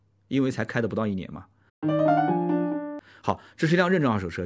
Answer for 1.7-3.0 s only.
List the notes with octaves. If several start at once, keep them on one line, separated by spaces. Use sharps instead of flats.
D#3
D5
D#5
D4 F5
F#5
F3 G#5
D4
D4